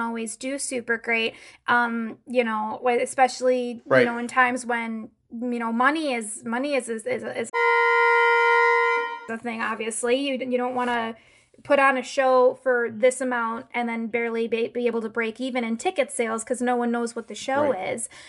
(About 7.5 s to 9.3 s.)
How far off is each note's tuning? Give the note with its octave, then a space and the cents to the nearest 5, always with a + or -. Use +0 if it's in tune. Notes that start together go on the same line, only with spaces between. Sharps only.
A#4 +15 C6 -45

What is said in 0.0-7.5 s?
always do super great. Um, you know especially Right. you know in times when you know money is money is is, is, a, is